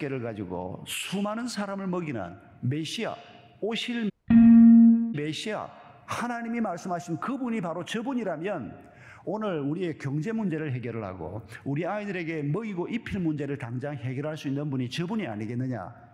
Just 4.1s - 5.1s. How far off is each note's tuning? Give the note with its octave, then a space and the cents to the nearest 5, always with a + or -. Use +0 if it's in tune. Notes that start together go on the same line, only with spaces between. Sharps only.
A#3 -20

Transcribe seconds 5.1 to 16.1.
메시아, 하나님이 말씀하신 그분이 바로 저분이라면 오늘 우리의 경제 문제를 해결을 하고 우리 아이들에게 먹이고 입힐 문제를 당장 해결할 수 있는 분이 저분이 아니겠느냐?